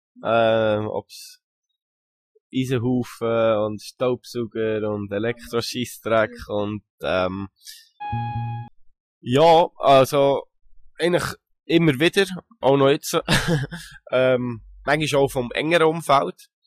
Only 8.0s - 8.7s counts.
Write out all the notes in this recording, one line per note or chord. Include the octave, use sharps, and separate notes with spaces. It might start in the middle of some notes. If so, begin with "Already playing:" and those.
Already playing: G#5
A#2
A#2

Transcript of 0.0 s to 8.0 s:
ähm, ob's Eisenhaufen und Staubsauger und Elektroschießdreck und, ähm,